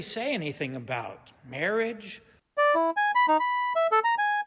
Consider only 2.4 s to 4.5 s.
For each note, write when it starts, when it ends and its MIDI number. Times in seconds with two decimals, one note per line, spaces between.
2.58 2.75 74
2.75 2.90 64
2.97 3.11 80
3.15 3.26 83
3.28 3.37 63
3.40 3.73 83
3.76 3.87 76
3.92 3.99 69
4.04 4.15 82
4.18 4.41 80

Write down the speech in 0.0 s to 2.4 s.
say anything about marriage